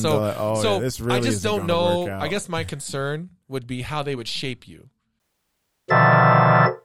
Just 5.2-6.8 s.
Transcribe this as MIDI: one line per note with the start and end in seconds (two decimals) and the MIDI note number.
5.90 6.66 47
5.90 6.66 50
5.90 6.66 51
5.90 6.66 53
5.90 6.66 76
5.90 6.66 93